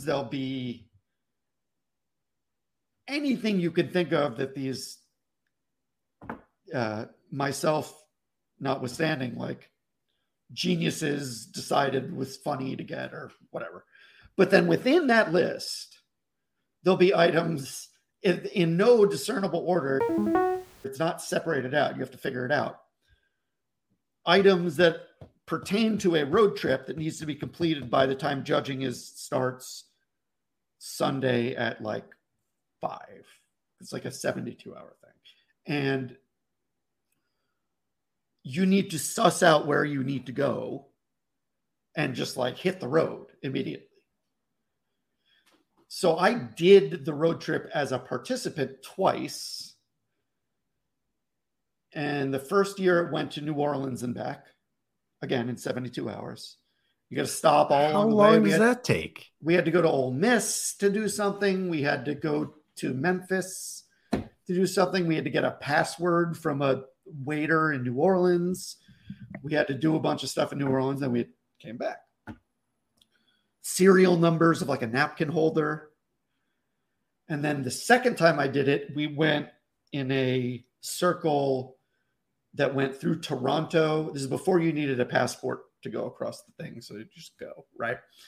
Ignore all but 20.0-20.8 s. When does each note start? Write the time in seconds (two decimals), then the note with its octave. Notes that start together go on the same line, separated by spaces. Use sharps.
20.01 A#4
20.09 E4
20.18 G#3
20.26 E4
20.35 F#4